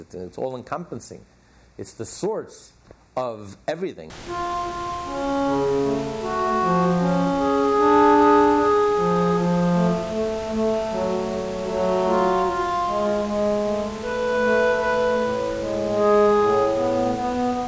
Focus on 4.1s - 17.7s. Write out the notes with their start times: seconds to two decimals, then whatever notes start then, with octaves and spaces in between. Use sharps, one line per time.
4.28 F4
4.66 F4
5.05 C#4
5.45 C#3
5.84 A3
6.22 F#4
6.61 F3
7.01 C#4
7.40 G#4
7.79 D4
8.18 G#4
8.57 G#4
8.96 F3
9.35 F3
9.74 A3
10.13 A3
10.52 A3
10.91 F#3
11.30 A3
11.69 F#3
12.08 F4
12.47 F4
12.86 G#3
13.25 G#3
13.64 A3
14.03 B4
14.42 A3
14.81 B4
15.20 A2
15.60 G#3
15.98 G#4
16.37 A2
16.77 B3
17.16 B3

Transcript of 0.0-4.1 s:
It, it's all encompassing. It's the source of everything.